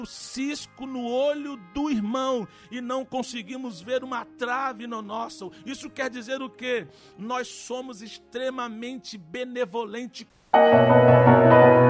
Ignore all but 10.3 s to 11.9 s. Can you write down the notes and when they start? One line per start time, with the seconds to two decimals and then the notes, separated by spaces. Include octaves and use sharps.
10.53 A#3 D#5 F#5
10.72 B2 C#5 E5
10.89 B2 B4 D#5
11.08 B2 C#5 E5
11.26 B2 A#4 C#5
11.44 E4
11.50 B4 D#5
11.62 B2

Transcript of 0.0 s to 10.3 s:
o cisco no olho do irmão e não conseguimos ver uma trave no nosso. Isso quer dizer o quê? Nós somos extremamente benevolentes